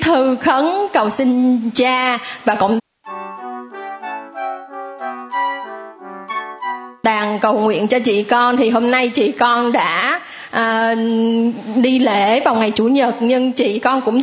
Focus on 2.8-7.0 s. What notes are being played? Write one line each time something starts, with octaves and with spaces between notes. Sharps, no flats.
G3 D4 F#4 A5 C#6
B3 F#4
A3 D4 G4
A3 C#4 E4 F#5 A5
C#4 F#4 E5 G5
C#4 G4
B3 F#4 E5 G5
C#4 G4 G5 B5
A3 E4 G4
G3 C#4 F#4
A3 D4 F#4 A5 C#6
B3 F#4 G5 B5